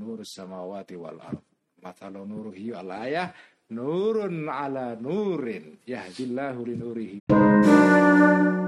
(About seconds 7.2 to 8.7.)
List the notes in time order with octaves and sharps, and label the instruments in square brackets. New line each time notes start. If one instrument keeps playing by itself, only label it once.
[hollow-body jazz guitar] C#2 G#3 [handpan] D#4 B4 C5
[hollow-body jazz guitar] F#3 A#4 [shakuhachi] D4